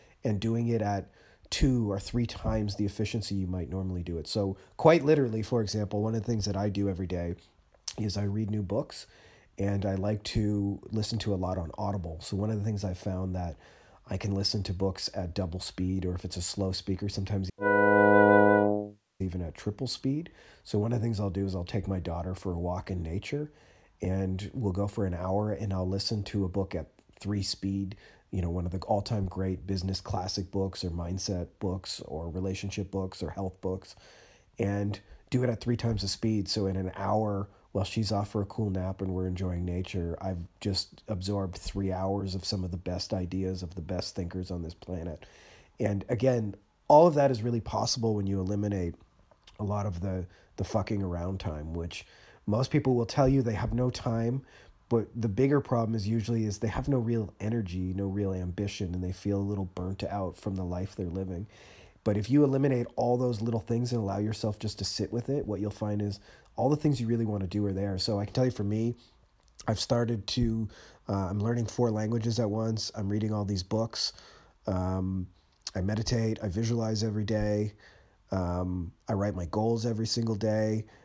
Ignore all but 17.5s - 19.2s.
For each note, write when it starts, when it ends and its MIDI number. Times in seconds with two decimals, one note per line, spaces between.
17.61 18.90 44
17.61 18.65 71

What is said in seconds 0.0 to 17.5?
and doing it at two or three times the efficiency you might normally do it. So, quite literally, for example, one of the things that I do every day is I read new books and I like to listen to a lot on Audible. So one of the things I found that I can listen to books at double speed or if it's a slow speaker, sometimes